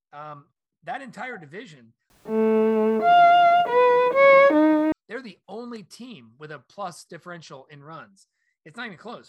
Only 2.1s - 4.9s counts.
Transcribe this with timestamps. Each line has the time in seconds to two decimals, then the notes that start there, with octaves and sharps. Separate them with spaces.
2.28 A3
3.03 F5
3.68 B4
4.14 C#5
4.53 D#4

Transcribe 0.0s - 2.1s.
Um, that entire division,